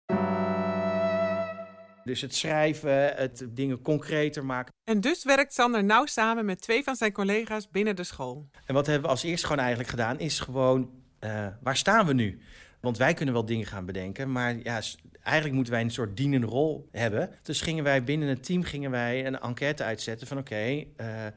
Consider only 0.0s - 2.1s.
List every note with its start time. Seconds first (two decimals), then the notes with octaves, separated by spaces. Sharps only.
0.09 G2 F#3 E5